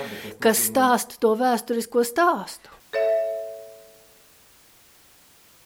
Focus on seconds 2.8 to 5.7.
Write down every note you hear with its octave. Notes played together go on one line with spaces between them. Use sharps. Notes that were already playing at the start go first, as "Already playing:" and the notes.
A4 C#5 E5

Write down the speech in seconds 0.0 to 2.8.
Jā, kas stāsta to vēsturisko stāstu.